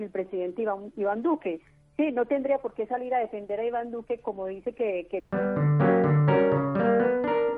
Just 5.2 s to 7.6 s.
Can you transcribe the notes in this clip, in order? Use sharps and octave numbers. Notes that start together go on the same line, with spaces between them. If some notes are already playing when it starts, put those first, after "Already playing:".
G3 B3
D3
F#3 A#3 C#4 G4
D3
G3 C#4 F#4 A#4
C#3
G3 A#3
B3
D4 A#4